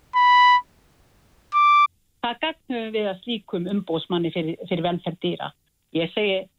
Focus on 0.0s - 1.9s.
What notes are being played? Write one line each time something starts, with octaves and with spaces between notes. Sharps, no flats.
B5
D6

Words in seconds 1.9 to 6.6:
Það gagnum við að slíkum umbósmanni fyrir, fyrir velferð dýra. Ég segi